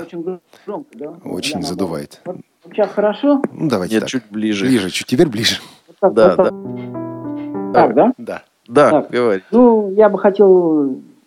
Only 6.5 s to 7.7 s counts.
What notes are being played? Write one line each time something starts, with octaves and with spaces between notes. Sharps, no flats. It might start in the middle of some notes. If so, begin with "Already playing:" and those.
Already playing: G3
B2
E4
D4
G3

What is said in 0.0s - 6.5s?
А, очень громко, да? Очень Я задувает. Вот сейчас хорошо? Ну, давайте Нет, так. чуть ближе. Ближе, чуть теперь ближе. Вот так, Да, вот да.